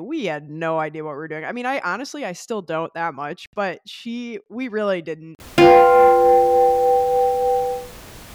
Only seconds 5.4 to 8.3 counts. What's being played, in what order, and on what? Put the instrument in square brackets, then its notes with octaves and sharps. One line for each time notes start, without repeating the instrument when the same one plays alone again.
[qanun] F4 [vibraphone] B4 G5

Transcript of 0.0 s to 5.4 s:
We had no idea what we were doing. I mean, I honestly, I still don't that much, but she, we really didn't.